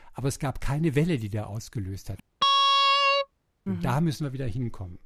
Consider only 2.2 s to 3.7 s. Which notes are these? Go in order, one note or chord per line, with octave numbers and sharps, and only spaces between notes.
C#5